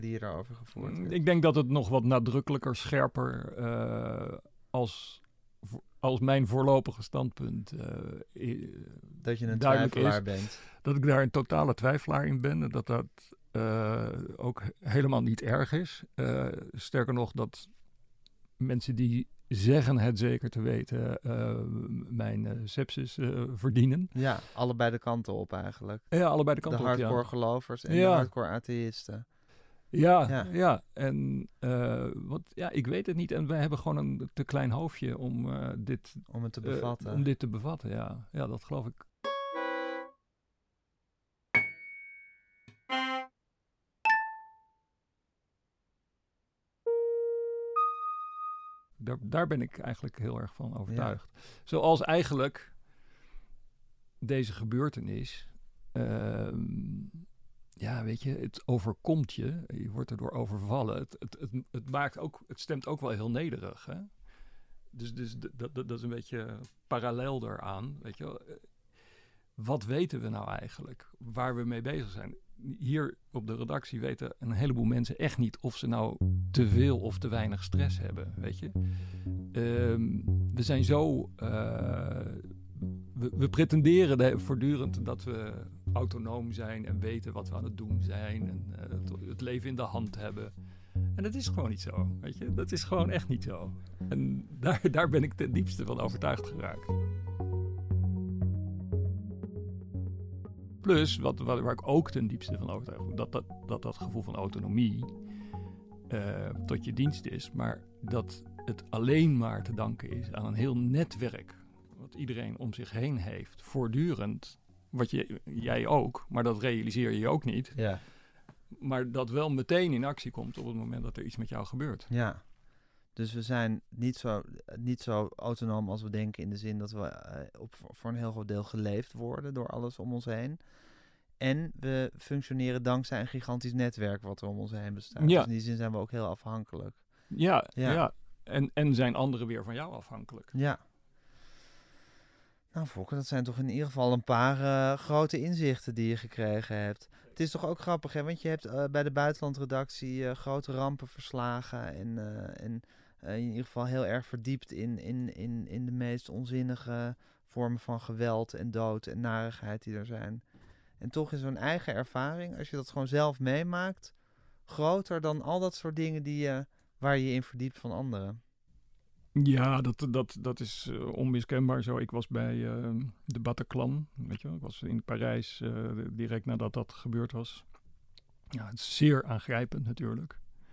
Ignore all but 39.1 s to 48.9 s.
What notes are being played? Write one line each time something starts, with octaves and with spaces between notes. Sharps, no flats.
C#5
C4 E4 B4
C#7
C4
A5 A6
A#4
D#6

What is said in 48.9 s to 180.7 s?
Daar, daar ben ik eigenlijk heel erg van overtuigd. Zoals eigenlijk deze gebeurtenis... Ehm, ja, weet je, het overkomt je. Je wordt erdoor overvallen. Het, het, het, het, maakt ook, het stemt ook wel heel nederig. Hè? Dus, dus dat, dat, dat is een beetje parallel daaraan. Weet je. Wat weten we nou eigenlijk? Waar we mee bezig zijn? Hier op de redactie weten een heleboel mensen echt niet of ze nou te veel of te weinig stress hebben. Weet je? Um, we zijn zo. Uh, we, we, pretenderen de, voortdurend dat we autonoom zijn en weten wat we aan het doen zijn en uh, het, leven in de hand hebben. En dat is gewoon niet zo, weet je. Dat is gewoon echt niet zo. En daar, daar ben ik ten diepste van overtuigd geraakt. Plus, wat, wat, waar ik ook ten diepste van overtuigd ben, dat dat, dat, dat gevoel van autonomie uh, tot je dienst is, maar dat het alleen maar te danken is aan een heel netwerk wat iedereen om zich heen heeft, voortdurend wat je, jij ook, maar dat realiseer je ook niet. Ja. Maar dat wel meteen in actie komt op het moment dat er iets met jou gebeurt. Ja. Dus we zijn niet zo, niet zo autonoom als we denken in de zin dat we uh, op, voor een heel groot deel geleefd worden door alles om ons heen. En we functioneren dankzij een gigantisch netwerk wat er om ons heen bestaat. Ja. Dus in die zin zijn we ook heel afhankelijk. Ja, ja. ja. En, en zijn anderen weer van jou afhankelijk. Ja. Nou, Fokke, dat zijn toch in ieder geval een paar uh, grote inzichten die je gekregen hebt. Het is toch ook grappig, hè? Want je hebt uh, bij de buitenlandredactie uh, grote rampen verslagen. En, en in ieder geval heel erg verdiept in, in, in, in de meest onzinnige vormen van geweld en dood en narigheid die er zijn. En toch is zo'n eigen ervaring, als je dat gewoon zelf meemaakt, groter dan al dat soort dingen die je, waar je je in verdiept van anderen. Ja, dat, dat, dat is uh, onmiskenbaar zo. Ik was bij uh, de Bataclan, weet je wel. Ik was in Parijs uh, direct nadat dat gebeurd was. Ja, het is zeer aangrijpend natuurlijk.